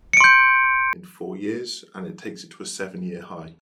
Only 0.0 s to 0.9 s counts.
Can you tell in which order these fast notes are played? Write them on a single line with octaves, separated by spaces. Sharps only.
C#7 D7 C6 G6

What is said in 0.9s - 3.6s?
in four years, and it takes it to a seven year high.